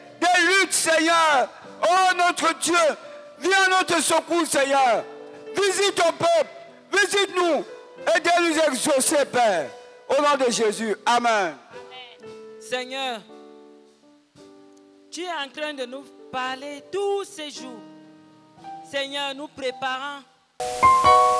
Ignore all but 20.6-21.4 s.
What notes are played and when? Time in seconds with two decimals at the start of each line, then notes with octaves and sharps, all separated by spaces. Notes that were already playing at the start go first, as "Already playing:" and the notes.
Already playing: B4 D#5 F#5
20.83 C6
21.04 B4 D#5 F#5 B5 C#6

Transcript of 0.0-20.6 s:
des luttes, Seigneur. Oh, notre Dieu, viens à notre secours, Seigneur. Visite ton peuple. Visite-nous. Aide-nous à exaucer, Père. Au nom de Jésus. Amen. Seigneur, tu es en train de nous parler tous ces jours. Seigneur, nous préparant